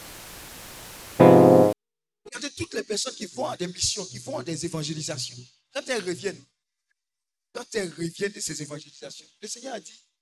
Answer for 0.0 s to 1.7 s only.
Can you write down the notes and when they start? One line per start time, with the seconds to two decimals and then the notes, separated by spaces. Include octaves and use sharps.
1.20 G#2 C3 F3 B3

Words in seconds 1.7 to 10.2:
Regardez toutes les personnes qui vont à des missions, qui vont à des évangélisations. Quand elles reviennent, quand elles reviennent de ces évangélisations, le Seigneur a dit,